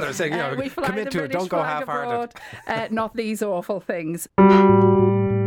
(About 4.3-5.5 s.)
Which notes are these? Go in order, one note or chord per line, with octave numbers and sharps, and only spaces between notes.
G3 F#4
A2
A2
A2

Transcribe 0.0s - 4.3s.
I'm saying, yeah, uh, commit to British it. Don't go half-hearted. uh, not these awful things.